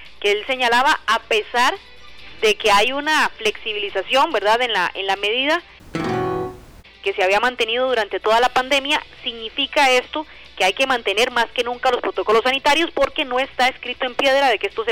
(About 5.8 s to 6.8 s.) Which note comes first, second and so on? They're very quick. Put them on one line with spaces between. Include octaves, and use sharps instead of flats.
E3 G2 B2 B3 C#4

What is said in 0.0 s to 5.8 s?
que él señalaba a pesar de que hay una flexibilización, ¿verdad?, en la en la medida